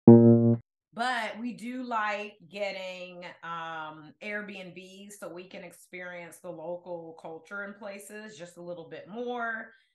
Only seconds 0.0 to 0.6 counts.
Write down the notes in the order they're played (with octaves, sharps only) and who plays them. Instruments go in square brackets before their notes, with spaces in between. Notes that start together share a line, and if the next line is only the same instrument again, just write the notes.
[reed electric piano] A#2